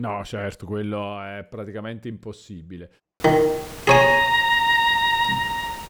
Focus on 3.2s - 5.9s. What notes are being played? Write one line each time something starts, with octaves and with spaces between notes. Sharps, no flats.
D#3
G#4 C#5 G#5 A#5